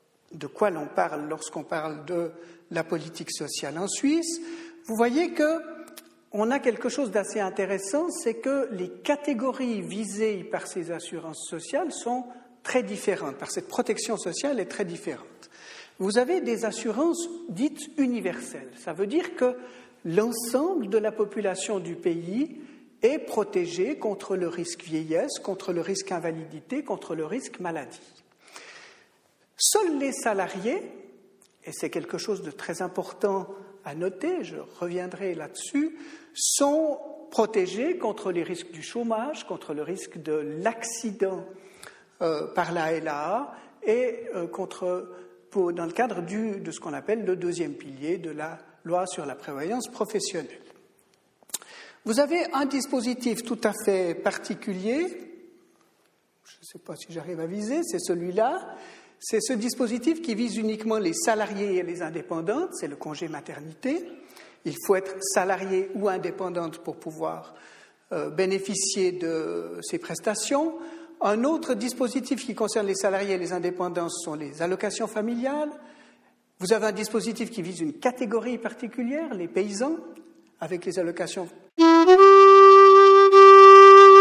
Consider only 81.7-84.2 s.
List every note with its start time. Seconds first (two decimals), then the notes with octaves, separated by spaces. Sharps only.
81.78 E4
82.06 F#4
82.17 G4
83.31 G4